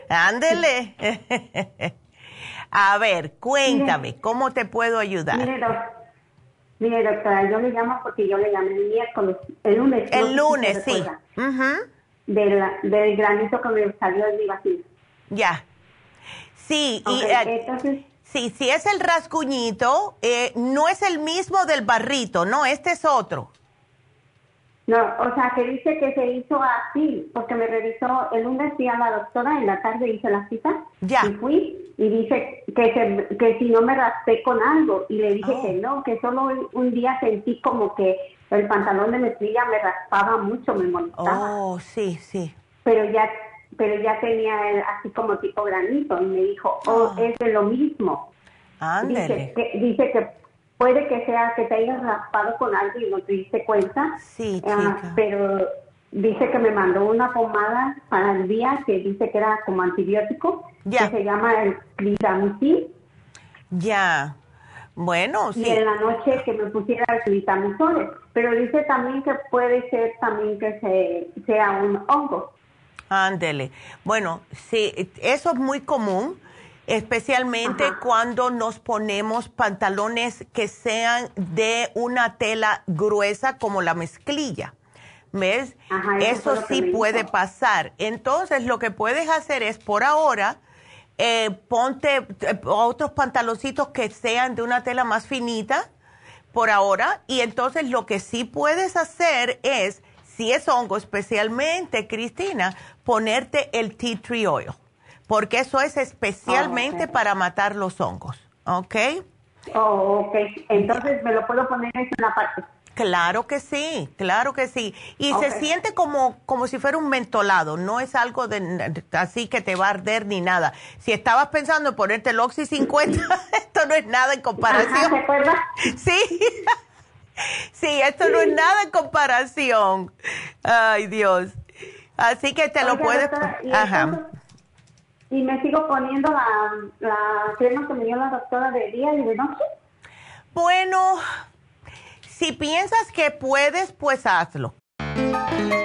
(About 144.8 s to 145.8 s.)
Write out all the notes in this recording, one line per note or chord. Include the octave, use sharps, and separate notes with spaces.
D2
A3 C4
G5 A5 D#6
A1 E4
G#3
D#5 C#6 C7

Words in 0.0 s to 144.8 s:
Ándele. A ver, cuéntame, ¿cómo te puedo ayudar? Mire, doctora, yo le llamo porque yo le llamé el miércoles, el lunes. El lunes, sí. del, granito que me salió de mi vacío. Ya. Sí, y eh, entonces, sí, si es el rasguñito, eh, no es el mismo del barrito, no, este es otro. No, o sea, que dice que se hizo así, porque me revisó, el lunes fui a la doctora, en la tarde hice la cita, ya. y fui, y dice que, que si no me raspé con algo, y le dije que oh. no, que solo un día sentí como que el pantalón de mezclilla me raspaba mucho, me molestaba. Oh, sí, sí. Pero ya, pero ya tenía así como tipo granito, y me dijo, oh, oh. es de lo mismo. Dice que, dice que puede que sea que te hayas raspado con algo y no te diste cuenta. Sí, ah, pero dice que me mandó una pomada para el día que dice que era como antibiótico, que se llama el clitamicin. Ya. Bueno, sí. Y en la noche que me pusiera el clitamizol. Pero dice también que puede ser también que se, sea un hongo. Ándele. Bueno, sí, eso es muy común especialmente cuando nos ponemos pantalones que sean de una tela gruesa como la mezclilla. ¿Ves? eso, sí puede pasar. Entonces, lo que puedes hacer es, por ahora, eh, ponte eh, otros pantaloncitos que sean de una tela más finita, por ahora, y entonces lo que sí puedes hacer es, si es hongo especialmente, Cristina, ponerte el tea tree oil porque eso es especialmente ah, para matar los hongos, ¿ok? Oh, ok. Entonces, ¿me lo puedo poner en la parte? Claro que sí, claro que sí. Y se siente como, como si fuera un mentolado, no es algo de, así que te va a arder ni nada. Si estabas pensando en ponerte el Oxy 50, esto no es nada en comparación. Ajá, sí, sí, esto no es nada en comparación. Ay, Dios. Así que te lo puedes... Ajá. ¿Y me sigo poniendo la, la crema que me dio la doctora de día y de noche? Bueno, si piensas que puedes, pues hazlo.